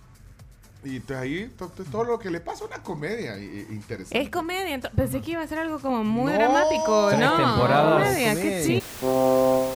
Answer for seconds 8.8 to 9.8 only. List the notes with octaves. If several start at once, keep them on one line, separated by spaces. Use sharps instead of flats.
C3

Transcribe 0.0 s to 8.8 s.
Y entonces ahí to- to- todo lo que le pasa una comedia i- i- interesante. Es comedia, pensé que iba a ser algo como muy No. dramático, Tres ¿no? temporadas, Comedia, qué chivo.